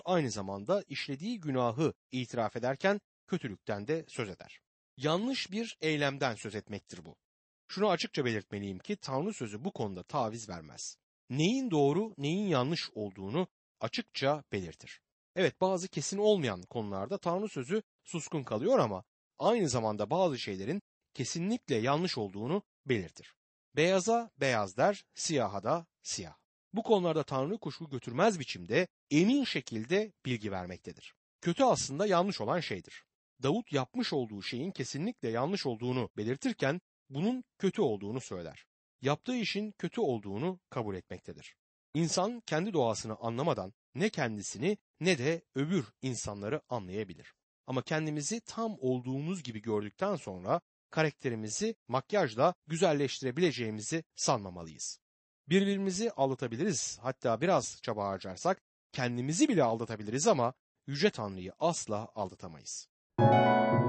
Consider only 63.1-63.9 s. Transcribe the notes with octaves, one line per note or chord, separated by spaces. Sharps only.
B2 A3 C#4 G#5
F#5
B5
B5
B2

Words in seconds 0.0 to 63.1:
aynı zamanda işlediği günahı itiraf ederken kötülükten de söz eder. Yanlış bir eylemden söz etmektir bu. Şunu açıkça belirtmeliyim ki Tanrı sözü bu konuda taviz vermez. Neyin doğru, neyin yanlış olduğunu açıkça belirtir. Evet bazı kesin olmayan konularda Tanrı sözü suskun kalıyor ama aynı zamanda bazı şeylerin kesinlikle yanlış olduğunu belirtir. Beyaza beyaz der, siyaha da siyah. Bu konularda Tanrı kuşku götürmez biçimde emin şekilde bilgi vermektedir. Kötü aslında yanlış olan şeydir. Davut yapmış olduğu şeyin kesinlikle yanlış olduğunu belirtirken bunun kötü olduğunu söyler. Yaptığı işin kötü olduğunu kabul etmektedir. İnsan kendi doğasını anlamadan ne kendisini ne de öbür insanları anlayabilir. Ama kendimizi tam olduğumuz gibi gördükten sonra karakterimizi makyajla güzelleştirebileceğimizi sanmamalıyız. Birbirimizi aldatabiliriz hatta biraz çaba harcarsak kendimizi bile aldatabiliriz ama Yüce Tanrı'yı asla aldatamayız.